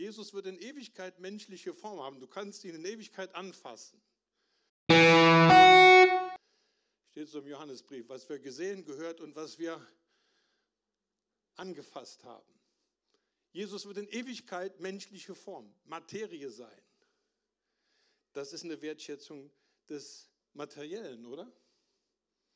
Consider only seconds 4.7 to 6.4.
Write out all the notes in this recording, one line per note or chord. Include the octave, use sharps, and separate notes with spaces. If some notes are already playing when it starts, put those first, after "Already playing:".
E3
F#4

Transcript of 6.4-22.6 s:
Steht so im Johannesbrief, was wir gesehen, gehört und was wir angefasst haben. Jesus wird in Ewigkeit menschliche Form, Materie sein. Das ist eine Wertschätzung des Materiellen, oder?